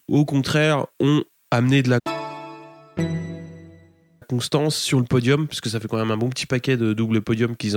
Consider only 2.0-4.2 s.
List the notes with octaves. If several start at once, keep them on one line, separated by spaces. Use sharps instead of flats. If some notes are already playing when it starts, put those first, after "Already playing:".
D3 E4 A5 C#6 E6 D#7
F#2 E3 B6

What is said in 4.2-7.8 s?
constance sur le podium, parce que ça fait quand même un bon petit paquet de double podium qu'ils